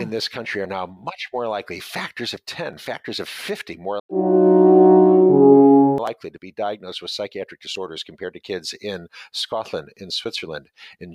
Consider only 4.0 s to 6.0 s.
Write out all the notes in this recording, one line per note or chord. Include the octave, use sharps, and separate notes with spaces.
F#3 D4 D#4 F4 F#4
C#3 G#4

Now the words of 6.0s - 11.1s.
likely to be diagnosed with psychiatric disorders compared to kids in Scotland, in Switzerland, in